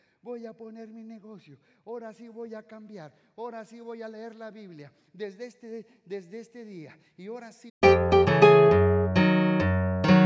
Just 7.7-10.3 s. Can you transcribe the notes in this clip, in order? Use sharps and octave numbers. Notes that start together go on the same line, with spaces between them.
F2 G4 G5
G4 G5
C#3 E3 A3
G#4 G#5
F#2
D#3 F#3
F#2
D#3 F#3